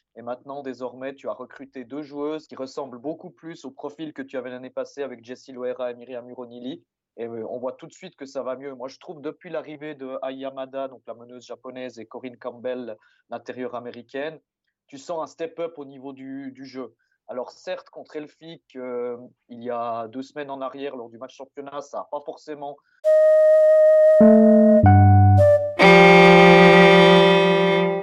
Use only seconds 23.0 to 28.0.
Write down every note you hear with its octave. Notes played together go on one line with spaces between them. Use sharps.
D#5
A3
G2 F#5
D5
F3 G3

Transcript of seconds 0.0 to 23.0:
Et maintenant, désormais, tu as recruté deux joueuses qui ressemblent beaucoup plus au profil que tu avais l'année passée avec Jessie Loera et Myriam Muronili. Et euh, on voit tout de suite que ça va mieux. Moi, je trouve depuis l'arrivée de Ayamada, donc la meneuse japonaise, et Corinne Campbell, l'intérieure américaine, tu sens un step-up au niveau du, jeu. Alors certes, contre Elfic, euh, il y a deux semaines en arrière, lors du match championnat, ça n'a pas forcément